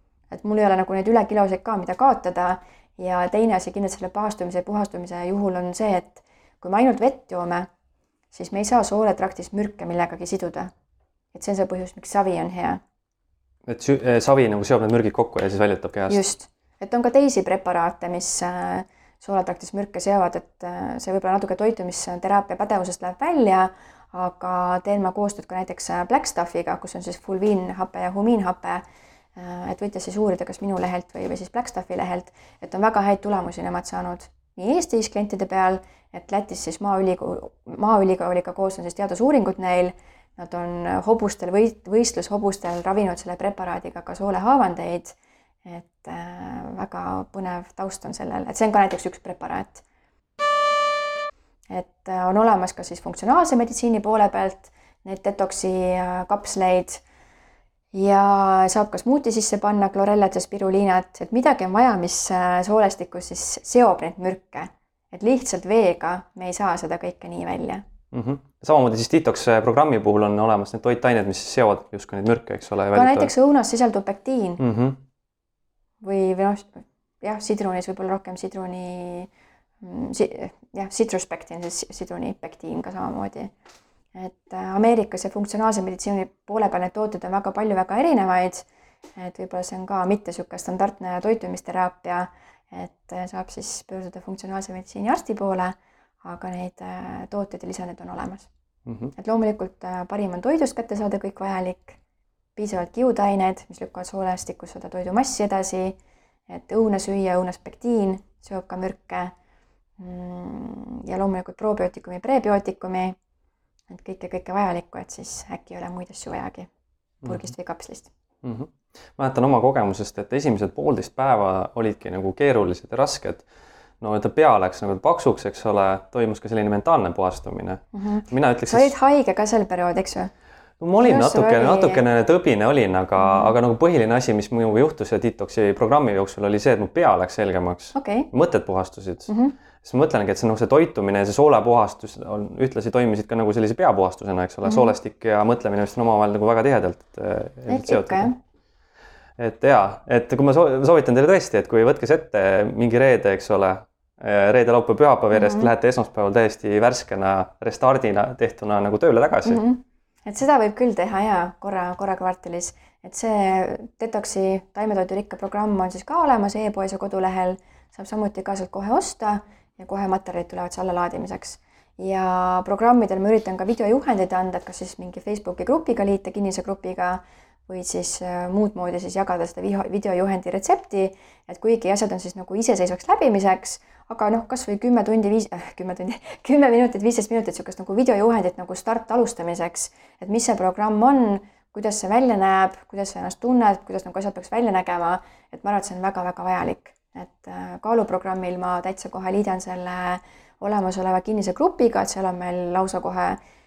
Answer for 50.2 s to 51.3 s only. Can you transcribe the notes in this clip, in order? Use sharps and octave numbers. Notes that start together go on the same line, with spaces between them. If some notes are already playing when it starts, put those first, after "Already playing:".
D5 D#5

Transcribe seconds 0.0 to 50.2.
et mul ei ole nagu neid ülekiloseid ka, mida kaotada ja teine asi kindlasti selle paastumise ja puhastumise juhul on see, et kui me ainult vett joome, siis me ei saa sooletraktis mürke millegagi siduda. et see on see põhjus, miks savi on hea. et eh, savi nagu seob need mürgid kokku ja siis väljutab kehast? just, et on ka teisi preparaate, mis äh, sooletraktis mürke seovad, et äh, see võib-olla natuke toitumisteraapia pädevusest läheb välja, aga teen ma koostööd ka näiteks äh, Blackstuffiga, kus on siis fulviinhape ja humiinhape. et võite siis uurida, kas minu lehelt või, või siis Blackstuffi lehelt, et on väga häid tulemusi nemad saanud nii Eestis klientide peal et Lätis siis Maaülikool, Maaülikooliga koos on siis teadusuuringud neil, nad on hobustel või võistlushobustel ravinud selle preparaadiga ka soolehaavandeid. et äh, väga põnev taust on sellel, et see on ka näiteks üks preparaat.